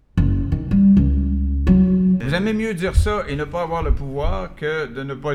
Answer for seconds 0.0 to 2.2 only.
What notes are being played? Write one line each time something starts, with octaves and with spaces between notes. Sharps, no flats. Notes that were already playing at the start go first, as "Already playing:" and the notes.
F#1
D#3
G3
C#2
F#3